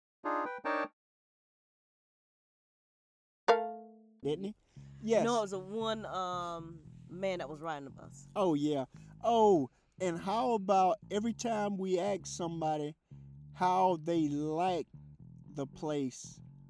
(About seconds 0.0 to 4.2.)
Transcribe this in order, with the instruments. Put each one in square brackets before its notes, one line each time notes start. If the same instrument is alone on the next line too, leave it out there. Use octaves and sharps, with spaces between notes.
[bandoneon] D4 D#4 F4 G#4
B4 G5
D4 D#4 A#4 C#5 G5 A5
[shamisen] A3 A#4 F5